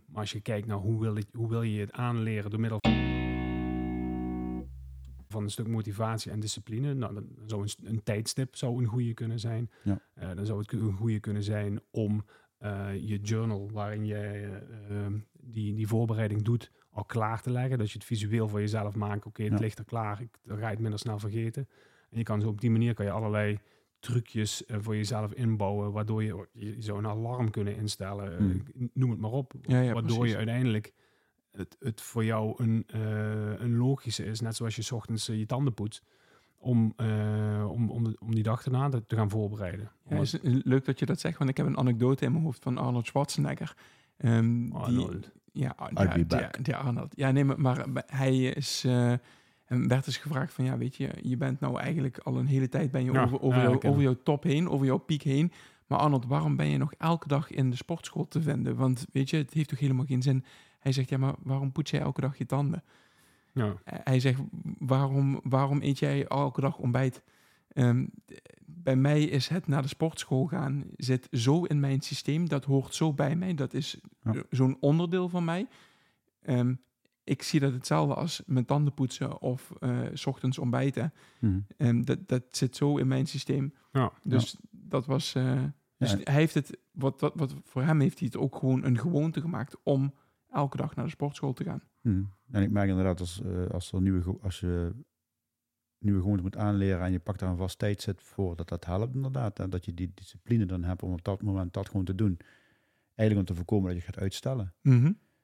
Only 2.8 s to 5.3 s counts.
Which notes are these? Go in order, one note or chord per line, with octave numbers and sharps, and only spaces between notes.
C2 A2 F#3 B3 D#4